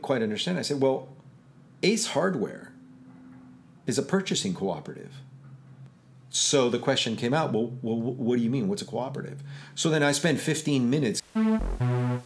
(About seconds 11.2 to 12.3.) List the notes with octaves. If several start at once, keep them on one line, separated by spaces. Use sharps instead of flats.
A3
F1
B2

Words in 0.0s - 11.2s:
quite understand. I said well ace hardware is a purchasing cooperative so the question came out well, well, what do you mean? What's a cooperative? So then I spent 15 minutes